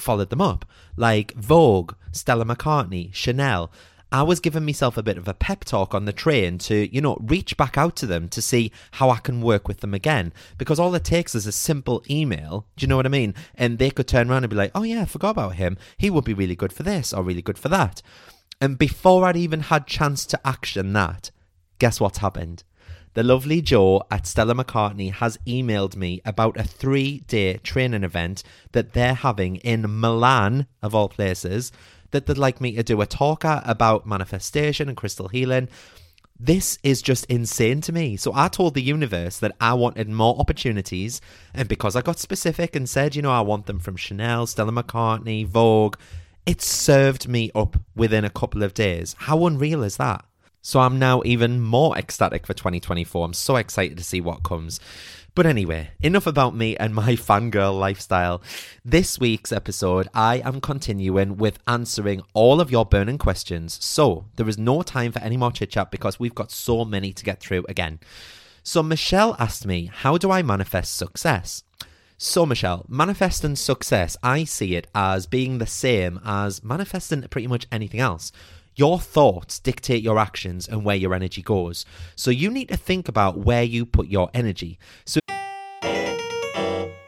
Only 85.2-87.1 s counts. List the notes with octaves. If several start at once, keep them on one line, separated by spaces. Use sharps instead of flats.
G4
E2 C#3 G3 A#4
B4
A#4
A#4
A#4
C#5
F#2 E3 G3